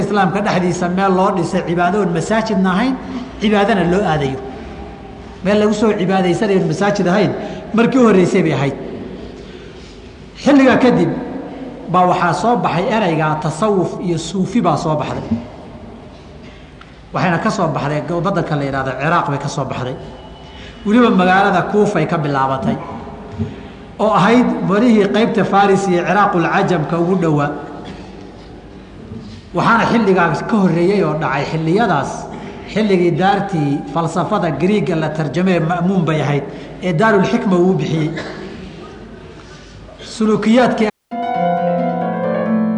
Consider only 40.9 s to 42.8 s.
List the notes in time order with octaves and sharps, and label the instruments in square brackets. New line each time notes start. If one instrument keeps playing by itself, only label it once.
[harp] B3 [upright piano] F5
[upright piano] F#5
[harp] F3 [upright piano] F5
[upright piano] F#5
[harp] F3
[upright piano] E5
[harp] B3 [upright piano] F5
[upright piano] F5
[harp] A2 [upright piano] C#5
[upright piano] C5
[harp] A2 [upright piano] D5
[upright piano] C#5
[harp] A3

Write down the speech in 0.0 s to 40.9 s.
islaamka dhexdiisa meel loo dhisay cibaado masaajidna ahayn cibaadana loo aadayo. Meel lagu soo cibaadaysanayo masaajid ahayn markii u horreysay bay ahayd. Xilligaa kadib baa waxaa soo baxay ereygaa tasawuf iyo suufi baa soo baxday. Waxayna ka soo baxday badanka la yidhahdo ciraaq bay ka soo baxday. Weliba magaalada kuufay ka bilaabatay oo ahayd marihii qeybta faris iyo ciraaqulcajamka ugu dhowaa waxaana xilligaas ka horreeyey oo dhacay xilliyadaas xilligii daartii falsafada griiga la tarjamee ma'muun bay ahayd ee daarulxikma uu bixiyey suluukiyaadkii